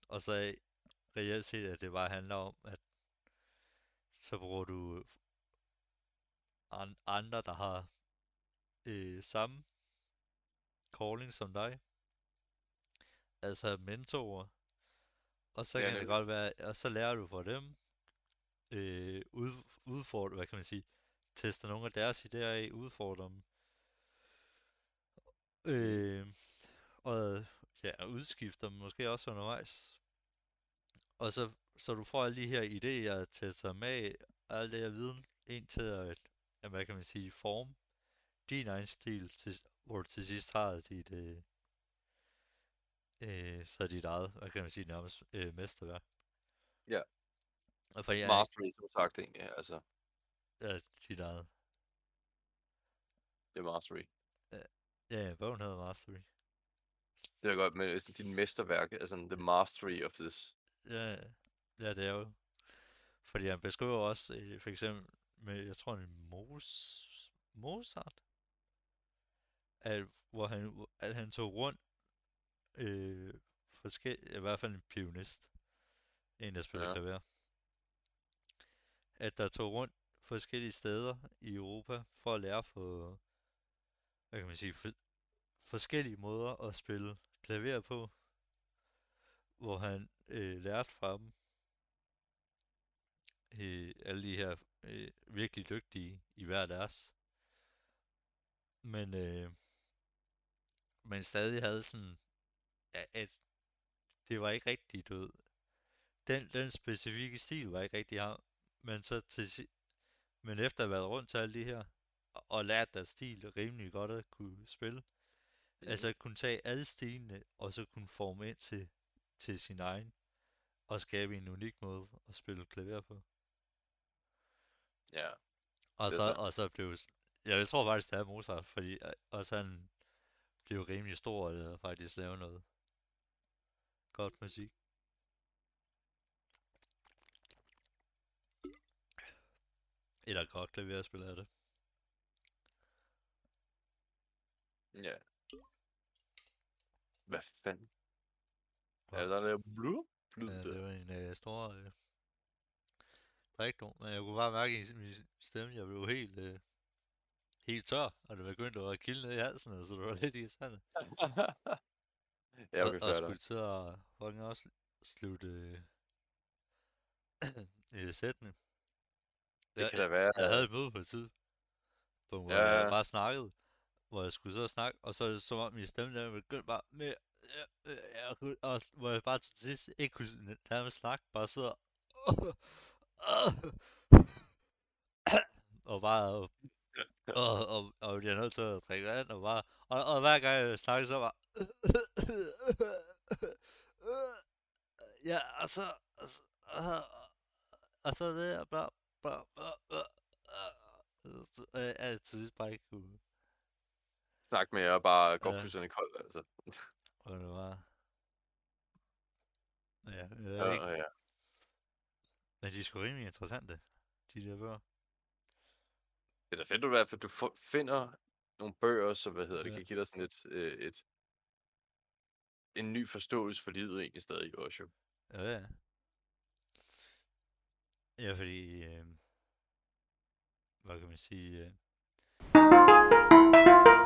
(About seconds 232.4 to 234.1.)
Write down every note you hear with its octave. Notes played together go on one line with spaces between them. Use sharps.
D#4
F4
G#4
A#4
E4
E5
F4
A#4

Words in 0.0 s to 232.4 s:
Og så reelt set, at det bare handler om, at så bruger du an- andre, der har øh, samme calling som dig. Altså mentorer. Og så Ja, kan det godt være, og så lærer du fra dem, øh, ud, udfordre, hvad kan man sige, tester nogle af deres idéer af, udfordre dem. Øh, og ja, udskifter dem måske også undervejs. Og så, så du får alle de her idéer, tester dem af, al det her viden, ind til at, at, hvad kan man sige, forme din egen stil, til, hvor du til sidst har dit, øh, øh, så dit eget, hvad kan man sige, nærmest øh, mesterværk. Ja. Og fordi Mastery, som sagt, egentlig. Altså, er dit eget. det er mastery. Ja, bogen hedder Mastery. Det er godt, men altså, dit mesterværk er sådan the mastery of this. Ja, ja, det er jo. Fordi han beskriver også, øh, for eksempel med, jeg tror, det er Mos, Mozart, at, hvor han, at han tog rundt, øh, forskel, i hvert fald en pianist, en der spiller ja. klaver, at der tog rundt forskellige steder i Europa for at lære på, hvad kan man sige, for, forskellige måder at spille klaver på, hvor han øh, lærte fra dem, øh, alle de her øh, virkelig dygtige i hver deres. Men, øh, men stadig havde sådan, ja, at det var ikke rigtigt, du ved. Den, den specifikke stil var ikke rigtig ham. Men så til men efter at have været rundt til alle de her, og, og lært deres stil rimelig godt at kunne spille, Mhm. altså kunne tage alle stilene, og så kunne forme ind til, til sin egen, og skabe en unik måde at spille klaver på. Ja. Og Det er så, og så blev, ja, jeg tror faktisk, det er Mozart, fordi øh, også han blev rimelig stor, og faktisk lave noget godt musik. Eller godt klaverspil af det. Ja. Hvad fanden? Er der der blue? Blue Ja, det var en øh, stor øh, drikdom, men jeg kunne bare mærke i min stemme, jeg blev helt, øh, helt tør, og det begyndte at kilde ned i halsen, og så det var lidt irriterende. ja, Og, okay, og fair skulle til at fucking også slutte øh, sættene. Det Jeg, kan jeg, da være... jeg havde et møde på et tidspunkt, hvor Ja, jeg bare snakkede, hvor jeg skulle så snakke, og så så som om min stemme der begyndte bare med, ja, ja, jeg og hvor jeg bare til sidst ikke kunne nærmest snakke, bare sidder og bare og, og, og, og jeg nødt til at drikke vand, og bare, og, og hver gang jeg snakker, så bare, ja, og så, og så, og, og så det og bla, bla, bla, bla, så jeg er til sidst bare ikke kunne, Snak med jer og bare gå Ja. fuldstændig kold, altså. og det var, ja, jeg ved Ja, ikke, ja. men de er sgu rimelig interessante, de der bøger. Det er da fedt, du i hvert fald, du finder nogle bøger, som, hvad hedder det, Ja. kan give dig sådan et, øh, et, en ny forståelse for livet egentlig stadig også jo. Ja, ja. Ja, fordi, øh, hvad kan man sige, øh,